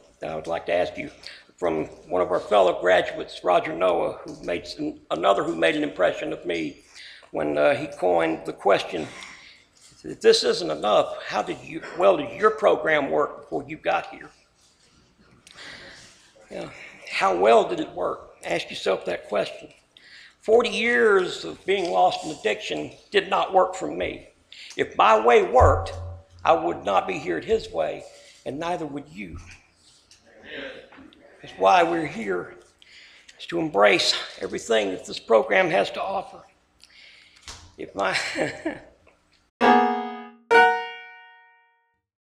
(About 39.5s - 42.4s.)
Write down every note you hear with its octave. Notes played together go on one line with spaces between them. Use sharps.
A#3 B3 G#4
A#4 F#5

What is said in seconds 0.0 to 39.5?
that I would like to ask you from one of our fellow graduates, Roger Noah, who made some, another who made an impression of me when uh, he coined the question, if this isn't enough, how did you, well did your program work before you got here? Yeah. How well did it work? Ask yourself that question. 40 years of being lost in addiction did not work for me. If my way worked, I would not be here at his way, and neither would you. That's why we're here, is to embrace everything that this program has to offer. If my